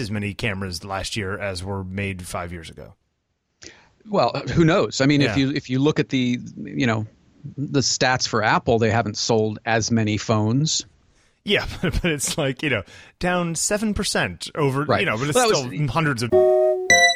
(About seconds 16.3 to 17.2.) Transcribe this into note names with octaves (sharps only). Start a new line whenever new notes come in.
F#4 D#5
C5 F5 B6